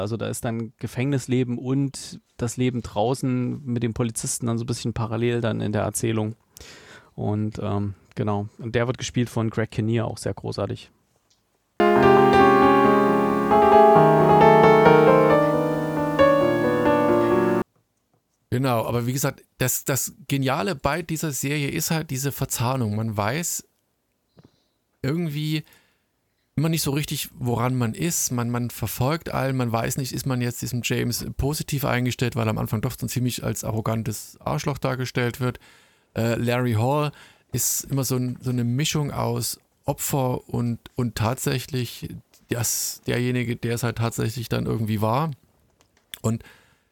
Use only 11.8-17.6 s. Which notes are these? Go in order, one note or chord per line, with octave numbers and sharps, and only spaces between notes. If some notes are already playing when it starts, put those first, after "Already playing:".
Already playing: G#3 F4
C3
G4
C3
G4
C#4
C#4
G#3
F3
C#4
A3 G#4
G4
A3 G#4
D#3
F#3
G#4
A3 A4
D#3 A4
D#3 A#4
D#3 C5
D4 D5
B3
B3
D4
D4 C#5
A#2
B3
D4
A#2
F#3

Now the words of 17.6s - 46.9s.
Genau, aber wie gesagt, das, das Geniale bei dieser Serie ist halt diese Verzahnung. Man weiß irgendwie immer nicht so richtig, woran man ist. Man, man verfolgt allen, man weiß nicht, ist man jetzt diesem James positiv eingestellt, weil am Anfang doch so ziemlich als arrogantes Arschloch dargestellt wird. Äh, Larry Hall ist immer so, ein, so, eine Mischung aus Opfer und, und tatsächlich das, derjenige, der es halt tatsächlich dann irgendwie war. Und